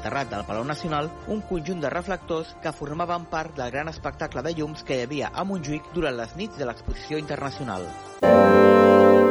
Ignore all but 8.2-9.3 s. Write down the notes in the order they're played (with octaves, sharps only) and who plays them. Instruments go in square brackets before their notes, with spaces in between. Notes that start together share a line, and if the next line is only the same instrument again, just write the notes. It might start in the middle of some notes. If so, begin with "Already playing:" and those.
[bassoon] G2 [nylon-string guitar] A#3 A4 D5 [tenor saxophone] C4